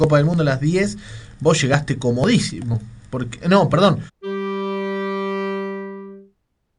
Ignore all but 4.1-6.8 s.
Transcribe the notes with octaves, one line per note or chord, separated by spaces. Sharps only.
G3 G4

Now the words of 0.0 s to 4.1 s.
Copa del Mundo a las 10, vos llegaste comodísimo. Porque, no, perdón,